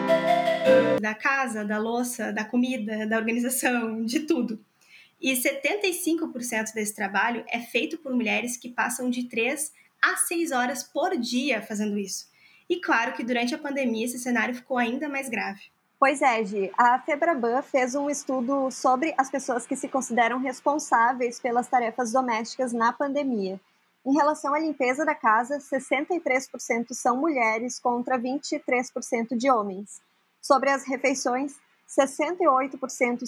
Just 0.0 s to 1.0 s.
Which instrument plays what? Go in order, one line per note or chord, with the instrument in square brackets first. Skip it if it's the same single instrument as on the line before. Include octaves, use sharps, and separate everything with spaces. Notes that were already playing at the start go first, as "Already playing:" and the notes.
Already playing: [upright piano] E3 G3 C4
[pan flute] E5
F5
E5
[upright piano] C3 G3 A#3 D4 [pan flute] C5